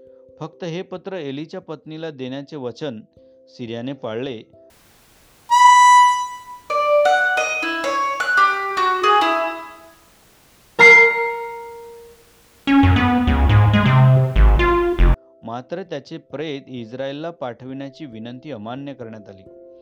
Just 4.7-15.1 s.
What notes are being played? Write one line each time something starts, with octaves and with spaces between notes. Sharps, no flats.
B5
D5
F#5
D#5
E4
C#5
F#6
G4
F#4
G#4
E4
A#4 A#5 F6 C7 C#7
C#4
F#2
B3
C#2
G#2
G#3
C3
G#1
F4
F1